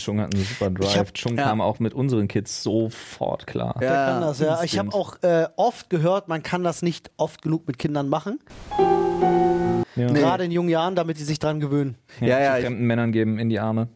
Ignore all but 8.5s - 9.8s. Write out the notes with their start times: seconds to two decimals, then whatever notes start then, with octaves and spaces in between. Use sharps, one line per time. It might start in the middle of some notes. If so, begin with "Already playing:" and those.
8.71 G#5
8.78 F3 G4 G5
9.21 F3 F#4 F#5
9.65 A#2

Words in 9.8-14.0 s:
Ja. Gerade in jungen Jahren, damit die sich dran gewöhnen. Ja, ja, zu ich- fremden Männern geben in die Arme.